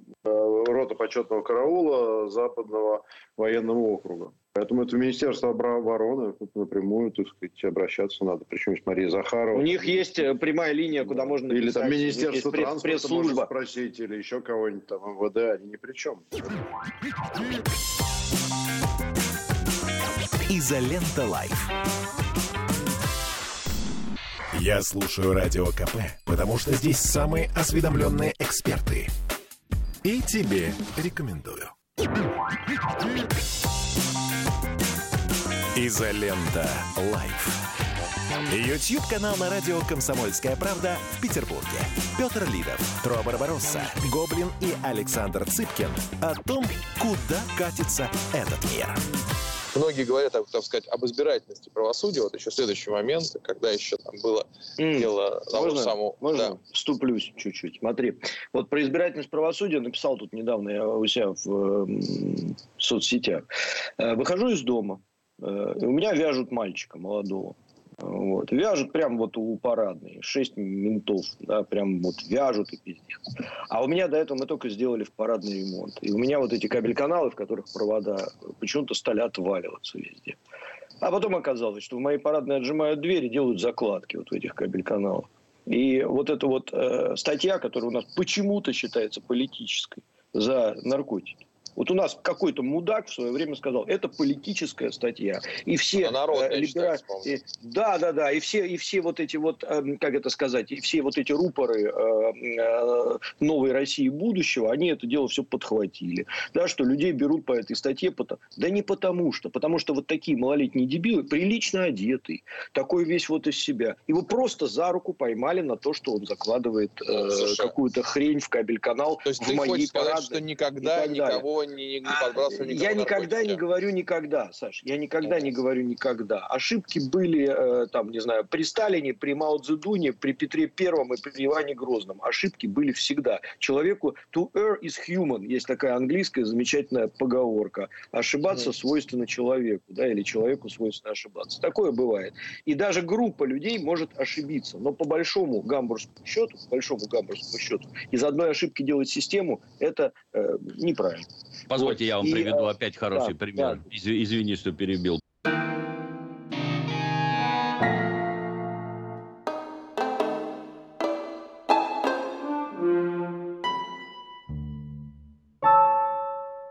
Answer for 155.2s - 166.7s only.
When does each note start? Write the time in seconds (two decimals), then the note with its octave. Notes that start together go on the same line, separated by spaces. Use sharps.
155.45 D#3 E3 A#3 C4
156.52 C3 D#3 D4 D#4 F4
156.88 D#4 A#4 G#5
157.36 B3
157.80 A#1 A3 F5 A#6 B6
159.47 D#4
159.97 A3 C4
160.20 D#3 A3
161.00 E4 D5
161.69 E4 G#5 A5
162.04 C#4 F4 C5
162.42 D4
162.77 F3
163.64 B5
164.49 D2
165.62 C#5 A5 E6